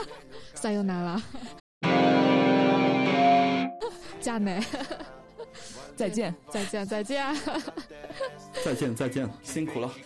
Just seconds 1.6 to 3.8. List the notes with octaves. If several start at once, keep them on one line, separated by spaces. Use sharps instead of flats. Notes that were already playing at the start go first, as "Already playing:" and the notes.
F2 G#2 C3 D#3 G3
C#3 F#3 C4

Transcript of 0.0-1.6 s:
撒又难了，